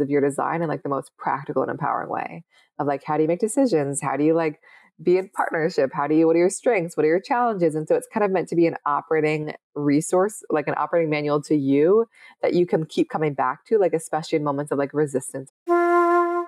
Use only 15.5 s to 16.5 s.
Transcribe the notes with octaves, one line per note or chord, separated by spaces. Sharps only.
F4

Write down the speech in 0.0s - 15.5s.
of your design in like the most practical and empowering way of like how do you make decisions? How do you like be in partnership? How do you, what are your strengths? What are your challenges? And so it's kind of meant to be an operating resource, like an operating manual to you that you can keep coming back to, like, especially in moments of like resistance